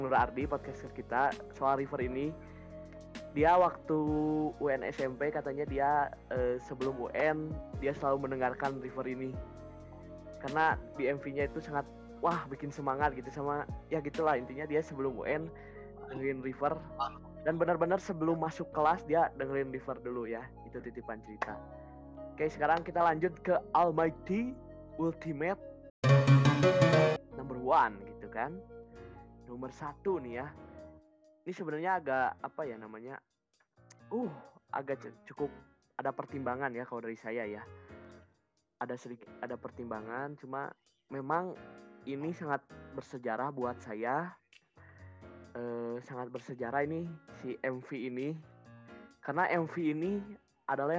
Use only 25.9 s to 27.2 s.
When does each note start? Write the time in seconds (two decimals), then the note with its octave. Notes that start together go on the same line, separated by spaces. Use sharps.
26.04 C3
26.09 C#3
26.27 C#3
26.45 D3
26.63 F#3
26.82 E3
26.93 D#3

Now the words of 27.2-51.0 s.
number one gitu kan nomor satu nih ya ini sebenarnya agak apa ya namanya uh agak cukup ada pertimbangan ya kalau dari saya ya ada sedikit ada pertimbangan cuma memang ini sangat bersejarah buat saya eh, sangat bersejarah ini si MV ini karena MV ini adalah